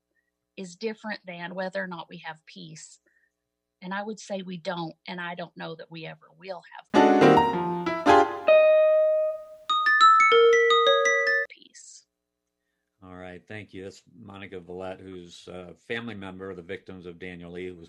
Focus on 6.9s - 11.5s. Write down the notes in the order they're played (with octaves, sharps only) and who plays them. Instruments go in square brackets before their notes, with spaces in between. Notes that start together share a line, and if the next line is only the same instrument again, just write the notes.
[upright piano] G#3 C#4 D4 F#4 A4
D#3 G3 A#3 C4 F#4
A#5
F3
E4
D4 F4 G4 G#4 G#5 C6
[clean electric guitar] D#5
[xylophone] D#6
A6
E6
C#7
A#4
B6
D#6
C#5
B6
A6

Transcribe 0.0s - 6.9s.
is different than whether or not we have peace. And I would say we don't, and I don't know that we ever will have